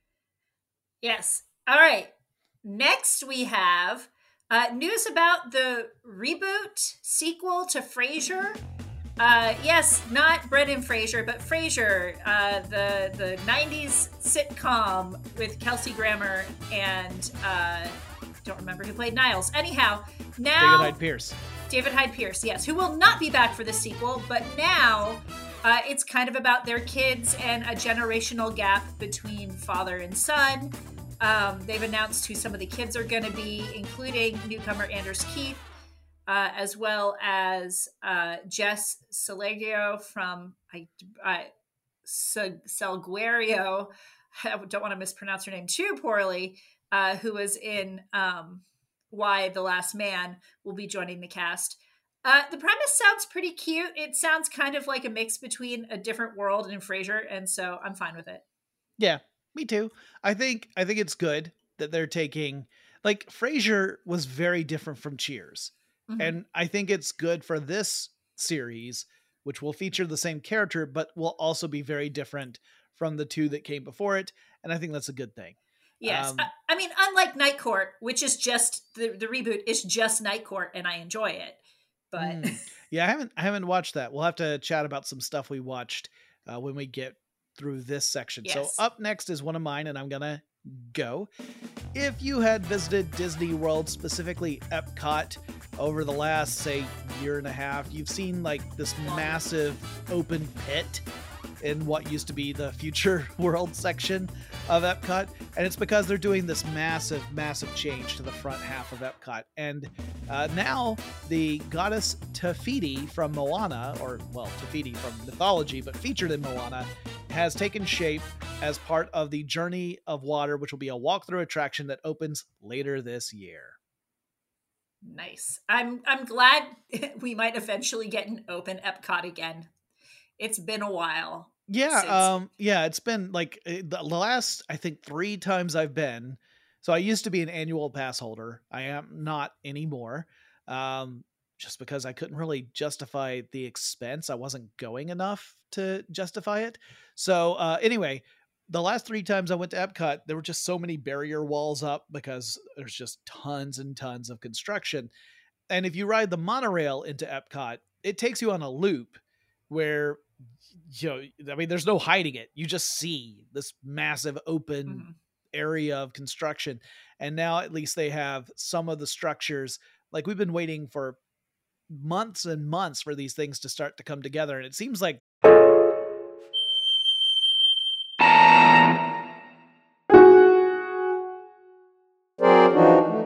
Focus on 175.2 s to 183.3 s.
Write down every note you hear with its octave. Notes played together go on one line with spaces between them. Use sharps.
F4 G#4 A4 C#5 D#5 G#5
G7
E2 A#2 A5 A#5 E7
F#4 G#4
F#3 C4 G#4 A#4 C5 D5
E3 F3 D4 D#4 F#4
A3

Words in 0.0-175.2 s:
Yes. All right. Next, we have uh, news about the reboot sequel to Frasier. Uh, yes, not Brendan Fraser, but Frasier, uh, the the '90s sitcom with Kelsey Grammer and uh, don't remember who played Niles. Anyhow, now David Hyde Pierce. David Hyde Pierce, yes, who will not be back for the sequel, but now uh, it's kind of about their kids and a generational gap between father and son. Um, they've announced who some of the kids are going to be, including newcomer Anders Keith, uh, as well as uh, Jess Salegio from I, I, Salgueiro. I don't want to mispronounce her name too poorly, uh, who was in um, Y: The Last Man, will be joining the cast. Uh, the premise sounds pretty cute. It sounds kind of like a mix between a different world and Frasier, and so I'm fine with it. Yeah, me too. I think I think it's good that they're taking like Frasier was very different from Cheers. Mm-hmm. And I think it's good for this series, which will feature the same character, but will also be very different from the two that came before it. And I think that's a good thing. Yes. Um, I, I, mean, unlike Night Court, which is just the, the reboot is just Night Court and I enjoy it. But mm, yeah, I haven't I haven't watched that. We'll have to chat about some stuff we watched uh, when we get through this section. Yes. So up next is one of mine, and I'm gonna go. If you had visited Disney World, specifically Epcot, over the last, say, year and a half, you've seen like this massive open pit in what used to be the Future World section of Epcot. And it's because they're doing this massive, massive change to the front half of Epcot. And uh, now the goddess Te Fiti from Moana, or, well, Te Fiti from mythology, but featured in Moana, has taken shape as part of the Journey of Water, which will be a walkthrough attraction that opens later this year. Nice. I'm I'm glad we might eventually get an open Epcot again. It's been a while. Yeah, since... um yeah, it's been like eh, the last I think 3 times I've been. So I used to be an annual pass holder. I am not anymore. Um just because I couldn't really justify the expense. I wasn't going enough to justify it. So uh, anyway, the last three times I went to Epcot, there were just so many barrier walls up because there's just tons and tons of construction. And if you ride the monorail into Epcot, it takes you on a loop where you know, I mean, there's no hiding it. You just see this massive open mm-hmm. area of construction. And now at least they have some of the structures. Like we've been waiting for months and months for these things to start to come together and it seems like